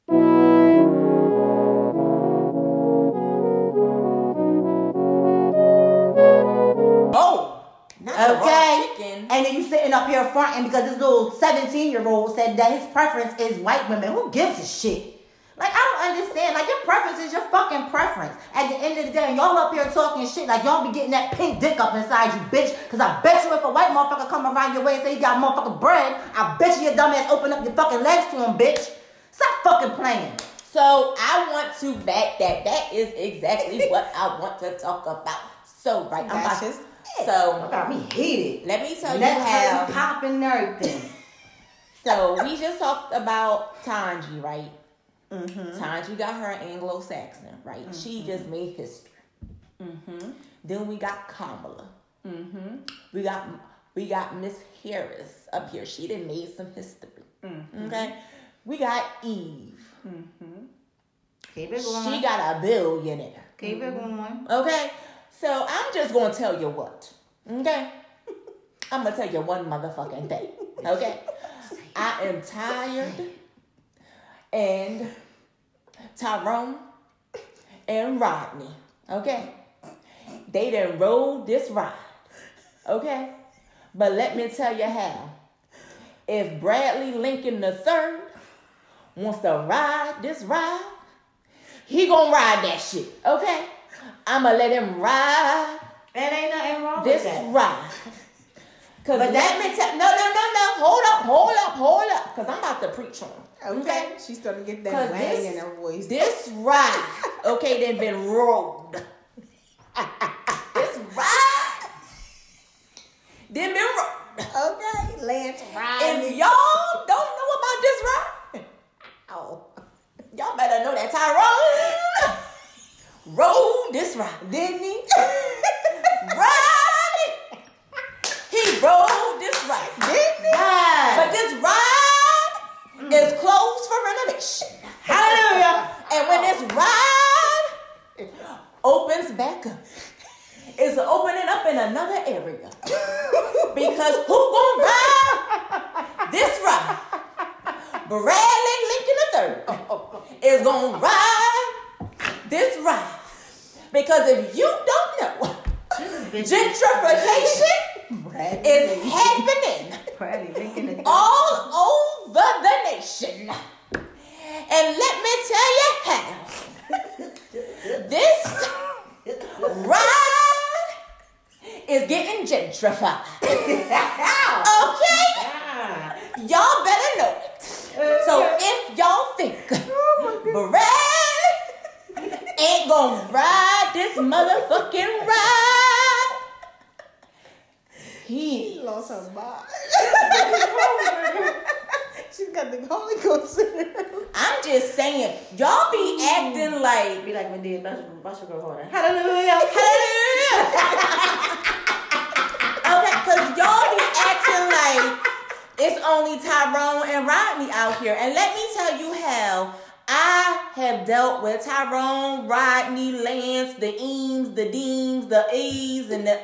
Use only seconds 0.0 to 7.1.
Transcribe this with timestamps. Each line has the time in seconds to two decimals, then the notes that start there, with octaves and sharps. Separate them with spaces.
0.10 B2 F#3 B3 E4
0.71 D#3 F#3 C#4
1.01 G#4
1.30 B2 G#3 C#4
1.92 C#3 E3 A#3 E4
2.21 F#4
2.52 C#3 E3 A#3 C#4
2.83 A#4
3.12 C#3 F#3 B3 G#4
3.42 A#4
3.72 C#3 G#3 B3 G#4
4.02 F#4
4.33 B2 F#3 C#4 D#4
4.63 E4
4.93 C#3 F#3 A#3 C#4 F#4
5.23 F#4
5.53 C#3 F#3 C#4 D#5
6.14 B2 G#3 B3 C#5
6.44 B4
6.74 C#3 G#3 B3 A#4